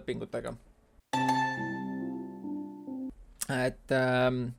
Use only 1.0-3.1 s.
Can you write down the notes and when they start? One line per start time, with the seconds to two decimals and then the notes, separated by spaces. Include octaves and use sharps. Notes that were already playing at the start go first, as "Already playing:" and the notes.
1.13 C3 A5
1.29 A5
1.57 C2
2.00 F4
2.44 D4
2.87 C4